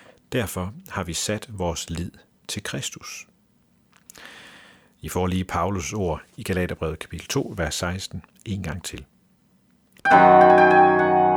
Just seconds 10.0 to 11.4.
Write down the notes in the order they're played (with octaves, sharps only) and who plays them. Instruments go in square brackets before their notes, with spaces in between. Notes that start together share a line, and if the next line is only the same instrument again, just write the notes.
[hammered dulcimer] G5
F#2 D#3 F#3 F#5
G5
G#5
G5
G#5
F#5